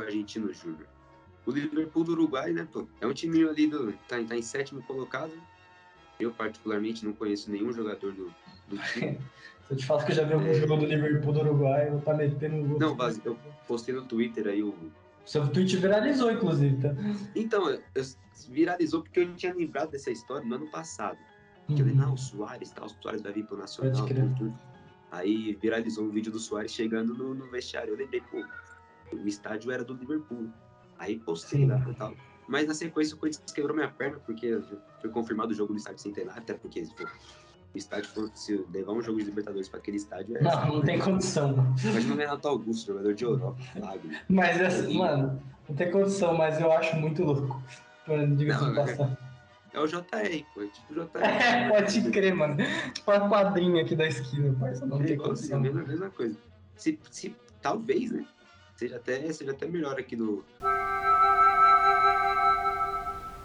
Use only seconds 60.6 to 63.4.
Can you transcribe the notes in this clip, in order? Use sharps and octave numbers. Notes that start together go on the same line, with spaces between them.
G4 F5 F#5 E6